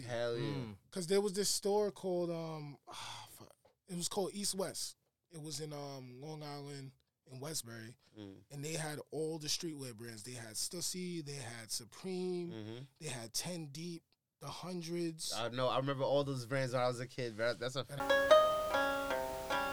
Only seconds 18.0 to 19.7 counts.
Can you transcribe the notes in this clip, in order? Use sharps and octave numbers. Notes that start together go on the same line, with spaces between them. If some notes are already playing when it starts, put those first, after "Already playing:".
Already playing: G3 C#4
C#5
C3 D#5
G3 C#4
C3
G3 C#4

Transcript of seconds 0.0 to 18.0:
Hell yeah. Mm. Cause there was this store called um, ah, it was called East West. It was in um Long Island in Westbury, Mm. and they had all the streetwear brands. They had Stussy, they had Supreme, Mhm. they had Ten Deep, the Hundreds, I know. I remember all those brands when I was a kid. Bro. That's a and fact.